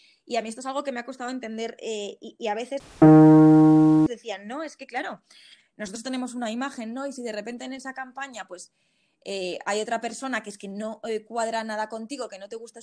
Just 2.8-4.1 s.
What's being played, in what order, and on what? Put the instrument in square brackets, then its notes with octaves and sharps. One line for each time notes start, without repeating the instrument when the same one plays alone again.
[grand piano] D#3